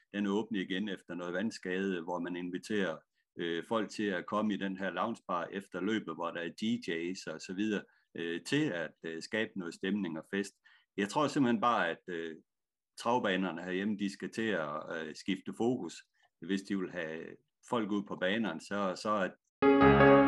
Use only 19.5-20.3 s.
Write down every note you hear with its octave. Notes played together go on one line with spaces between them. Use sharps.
C#4 G#4
C#2 G#4
C#4 G#4 C#5